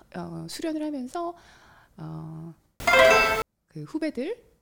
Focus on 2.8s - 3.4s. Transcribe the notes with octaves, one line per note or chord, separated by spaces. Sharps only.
F5
C5
E4
G5
A4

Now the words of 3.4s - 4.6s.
그 후배들